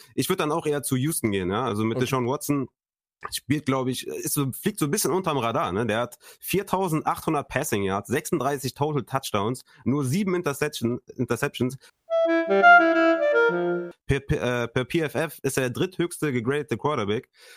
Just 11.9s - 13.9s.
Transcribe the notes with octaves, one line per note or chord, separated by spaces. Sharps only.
E5
E4
G3
F5
E4
E4
D5
A#4
F3